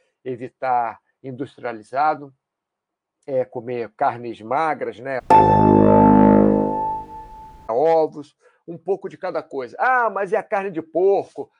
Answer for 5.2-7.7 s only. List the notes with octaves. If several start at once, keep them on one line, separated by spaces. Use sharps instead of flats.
G#1 A5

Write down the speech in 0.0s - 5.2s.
evitar industrializado, é, comer carnes magras, né?